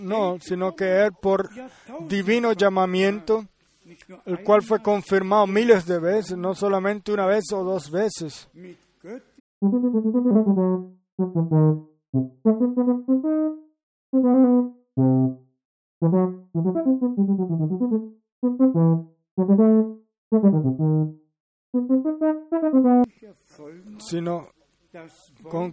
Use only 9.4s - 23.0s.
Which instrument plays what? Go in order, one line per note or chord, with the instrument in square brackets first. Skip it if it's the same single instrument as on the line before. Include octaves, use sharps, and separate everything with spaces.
[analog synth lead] G3
B3
B3
A3
A3
B3
B3
G3
A3
G3
F#3
F#3
E3
D#3
C3
A3
B3
B3
B3
C4
D#4
C4
B3
C4
B3
C3
E3
F#3
E3
F#3
E4
C4
B3
G3
G3
F#3
E3
D#3
F#3
B3
A3
B3
C4
E3
F#3
G3
A3
A3
G3
D#3
C3
D#3
B3
C4
D#4
D#4
E4
D#4
C4
B3